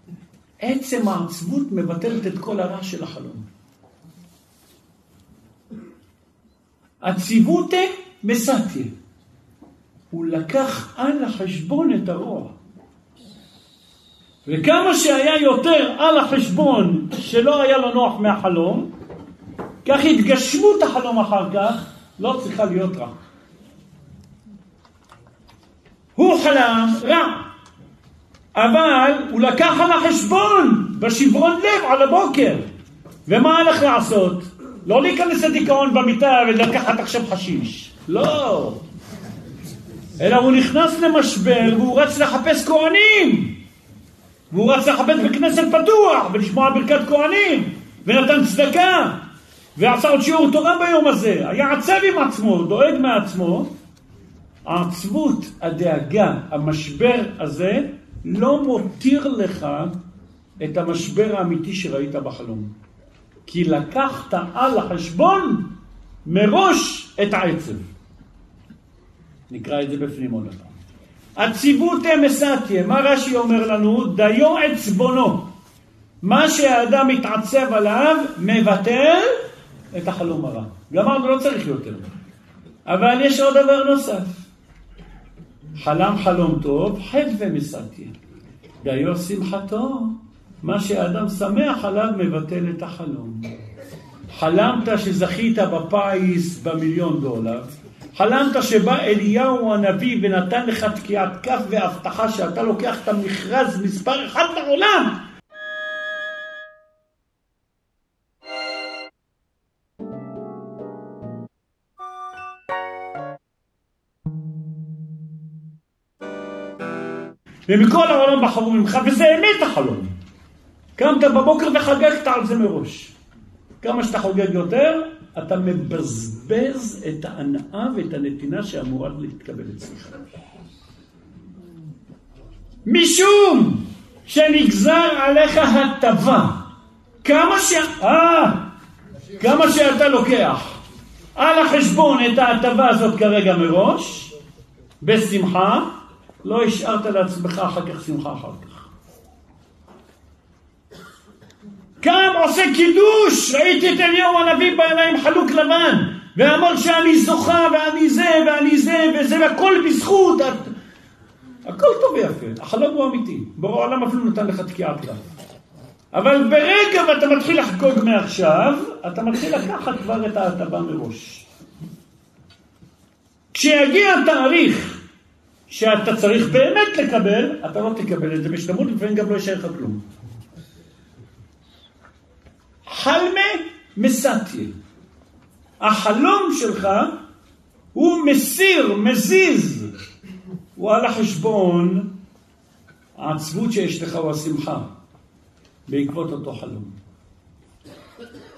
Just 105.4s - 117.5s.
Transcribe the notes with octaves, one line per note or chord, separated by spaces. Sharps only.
D#5 G#6
D#4 G4 C5 E5 F6 C7
G3 A3 A#3 D4 G4 A4
C3 C#4 E5
F#4 G#4
D4 G4 G#4 A#4 B4 D#5
A#2 F3 G#3 A#3 D#5
F#4 D6
F#6 E7
F#2 C#5 F#5 A#5 C#6 F#6 A#6
D3 C#5 F5
D#3 E3
D2 G3 D4 D#4 B4 D5
B2 E3 G3